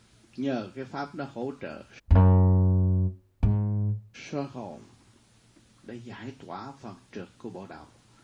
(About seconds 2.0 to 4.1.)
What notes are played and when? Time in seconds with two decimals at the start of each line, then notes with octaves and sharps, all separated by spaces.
2.11 F2
2.15 F#2
3.43 G#2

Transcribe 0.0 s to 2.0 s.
nhờ cái pháp nó hỗ trợ